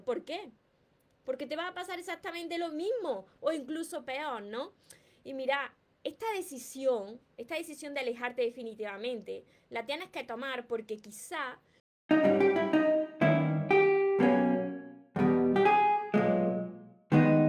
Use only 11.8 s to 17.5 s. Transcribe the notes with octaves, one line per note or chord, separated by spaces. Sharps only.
D#4
G#2 G3 C#4 E4
G4
E4
D#4
G2 D#3 A#3 C#4 E4
G4
B1 B2 A#3 C#4
E2 B2 G3
G4
G#4
B1 A#2 G#3
G2 D#3 G#3 B3 D#4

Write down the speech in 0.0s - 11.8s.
¿Por qué? Porque te va a pasar exactamente lo mismo o incluso peor, ¿no? Y mira, esta decisión, esta decisión de alejarte definitivamente, la tienes que tomar porque quizá